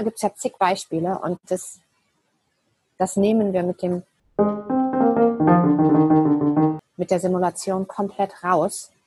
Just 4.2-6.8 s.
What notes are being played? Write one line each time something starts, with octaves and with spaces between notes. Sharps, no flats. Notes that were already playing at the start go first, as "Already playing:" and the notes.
G#3
C4
C4
A#3
A#3
D#3
F3
D3
D#3
D3
D#3
D#3
D3
D3
D#3